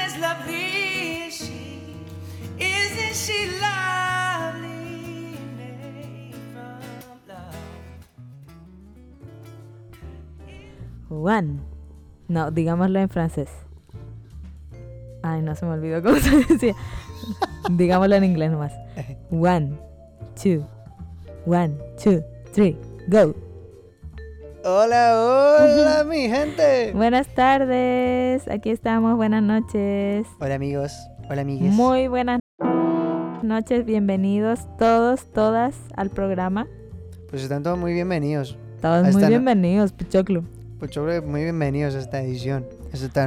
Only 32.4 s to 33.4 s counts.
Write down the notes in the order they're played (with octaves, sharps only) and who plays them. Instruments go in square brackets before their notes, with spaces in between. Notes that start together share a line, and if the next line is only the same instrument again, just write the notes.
[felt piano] C2 F3 B3 [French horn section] D#3 E4